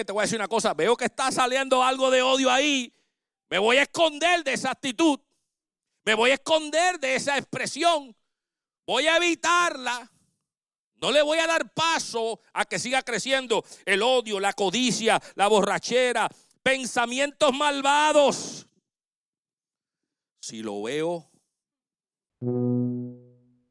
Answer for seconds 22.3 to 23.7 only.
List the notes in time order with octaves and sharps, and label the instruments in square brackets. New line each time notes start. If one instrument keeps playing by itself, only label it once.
[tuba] B2